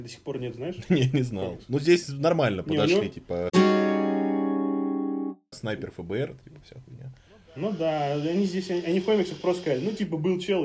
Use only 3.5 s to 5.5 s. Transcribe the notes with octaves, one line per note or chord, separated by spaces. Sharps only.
G3 C#4 D#4 F#4 G#4 C#5